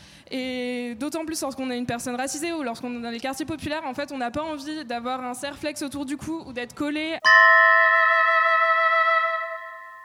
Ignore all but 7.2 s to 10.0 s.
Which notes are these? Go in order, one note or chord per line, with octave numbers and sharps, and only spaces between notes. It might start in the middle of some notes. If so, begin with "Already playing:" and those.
E5 C6 A6 A#6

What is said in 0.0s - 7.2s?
Et d'autant plus lorsqu'on est une personne racisée ou lorsqu'on est dans les quartiers populaires, en fait, on n'a pas envie d'avoir un serflex autour du cou ou d'être collé